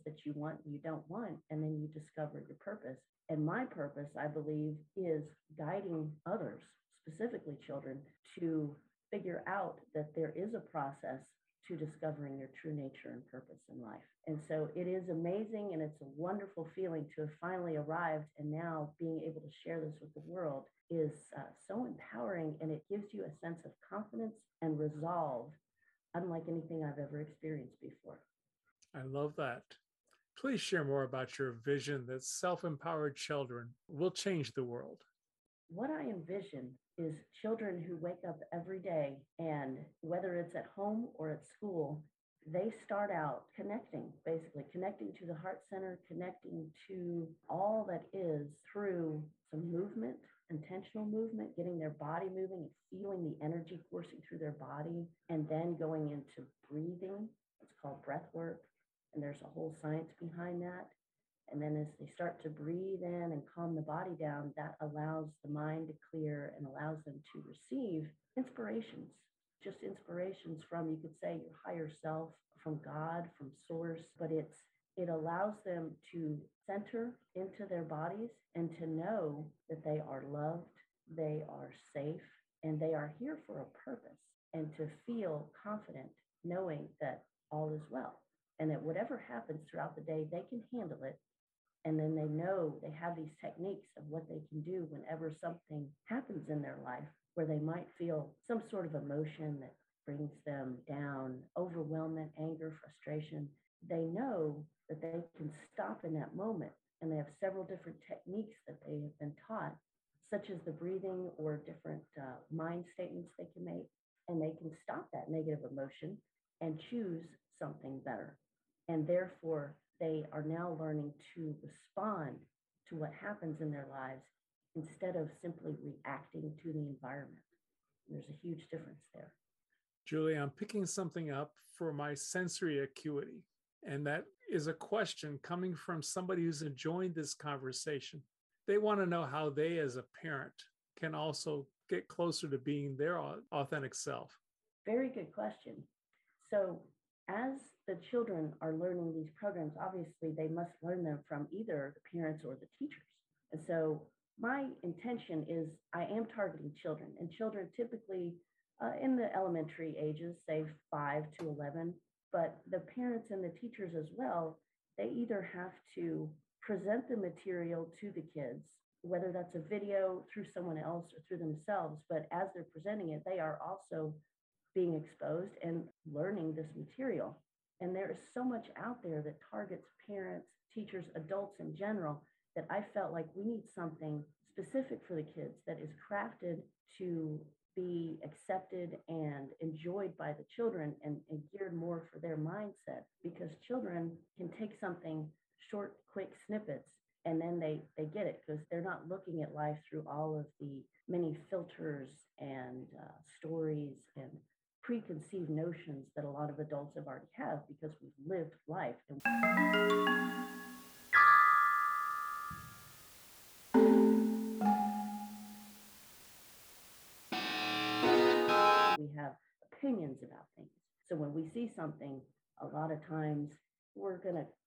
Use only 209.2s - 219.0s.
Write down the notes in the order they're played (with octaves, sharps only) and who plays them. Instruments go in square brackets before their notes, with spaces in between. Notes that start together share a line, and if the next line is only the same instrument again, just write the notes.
[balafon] A#3
F#3
D4
G#4
C#6
B3
[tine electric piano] D6 D#6 F6 G#6 A6 B6
[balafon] A3 B3 C4 G4 A4
G#3 G#5
[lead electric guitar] D#4 F#5
[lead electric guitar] B3 [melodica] D#4 A#5 [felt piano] F4 G#4 F#5
[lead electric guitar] F#2 G#5 [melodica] G#3 A4 G5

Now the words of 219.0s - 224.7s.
we have opinions about things so when we see something a lot of times we're going to